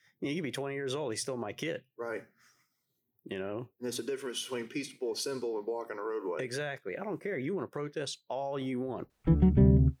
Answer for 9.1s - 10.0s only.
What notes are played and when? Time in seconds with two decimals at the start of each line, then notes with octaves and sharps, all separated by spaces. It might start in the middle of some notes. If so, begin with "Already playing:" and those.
9.27 D3 E3
9.31 D2
9.42 F#3
9.57 D2 C3 G3